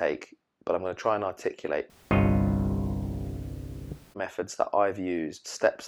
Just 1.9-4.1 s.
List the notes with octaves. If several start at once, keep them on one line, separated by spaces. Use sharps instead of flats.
G1 C2 G2 F4 C#5 D#5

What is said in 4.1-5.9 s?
methods that I've used, steps